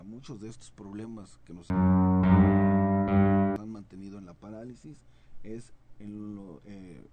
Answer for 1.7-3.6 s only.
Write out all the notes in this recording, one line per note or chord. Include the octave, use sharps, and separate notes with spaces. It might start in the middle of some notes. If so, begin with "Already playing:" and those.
Already playing: F#2
F#2
G2
G2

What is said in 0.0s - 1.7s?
a muchos de estos problemas que nos